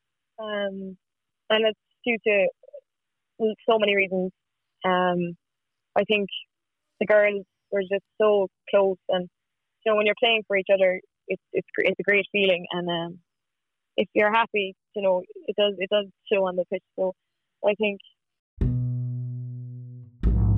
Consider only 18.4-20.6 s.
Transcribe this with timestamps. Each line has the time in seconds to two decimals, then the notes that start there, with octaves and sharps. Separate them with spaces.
18.61 B2
20.23 A#1 G#2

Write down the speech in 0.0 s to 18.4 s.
Um, and it's due to so many reasons. Um, I think the girls were just so close, and you know when you're playing for each other, it's it's it's a great feeling, and um, if you're happy, you know it does it does show on the pitch. So I think